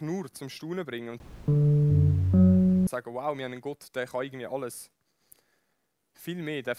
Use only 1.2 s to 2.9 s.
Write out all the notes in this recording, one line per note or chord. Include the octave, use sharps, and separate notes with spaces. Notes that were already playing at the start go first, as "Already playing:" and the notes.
D3
F#2
F#3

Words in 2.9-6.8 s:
sagen, wow, wir haben einen Gott, der kann irgendwie alles. Vielmehr darf